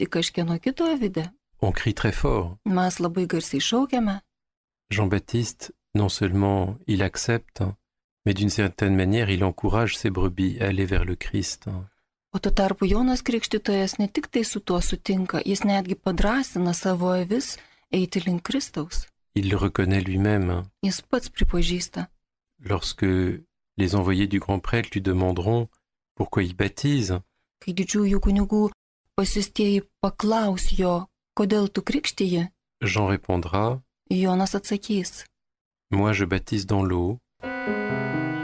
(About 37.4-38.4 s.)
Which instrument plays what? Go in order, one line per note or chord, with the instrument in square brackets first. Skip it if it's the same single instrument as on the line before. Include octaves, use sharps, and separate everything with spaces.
[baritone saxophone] B3 [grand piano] C4
[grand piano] G#3
C3
D#3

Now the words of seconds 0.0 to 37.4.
į kažkieno kito avidę, on crie très fort. mes labai garsiai šaukiame. Jean-Baptiste, non seulement il accepte, mais d'une certaine manière, il encourage ses brebis à aller vers le Christ. O tuo tarpu Jonas Krikštytojas ne tik tai su tuo sutinka, jis netgi padrasina savo avis eiti link Kristaus. Il le reconnaît lui-même. Jis pats pripažįsta. Lorsque les envoyés du grand prêtre lui demanderont pourquoi il baptise, Kai didžiųjų kunigų pasistieji paklaus jo, kodėl tu krikštyji, Jean répondra Jonas atsakys. Moi je baptise dans l'eau,